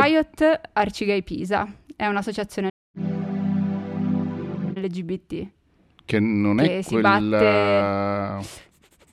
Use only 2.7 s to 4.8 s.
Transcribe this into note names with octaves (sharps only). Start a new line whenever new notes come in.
G2 E3 G3 B3
G2 D3 F3